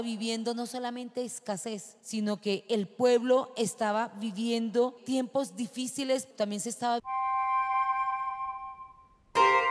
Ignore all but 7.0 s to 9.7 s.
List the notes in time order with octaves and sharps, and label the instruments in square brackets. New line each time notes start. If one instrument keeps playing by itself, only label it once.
[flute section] G5 C6
[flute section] G4 F5 A#5 [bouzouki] A#4 C5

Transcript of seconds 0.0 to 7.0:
viviendo no solamente escasez, sino que el pueblo estaba viviendo tiempos difíciles, también se estaba